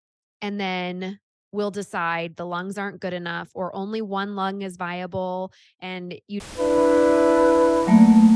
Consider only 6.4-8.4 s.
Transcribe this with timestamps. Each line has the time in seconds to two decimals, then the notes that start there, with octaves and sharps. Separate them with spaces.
6.57 D4 E4 B4
7.87 F#3 A3 A#3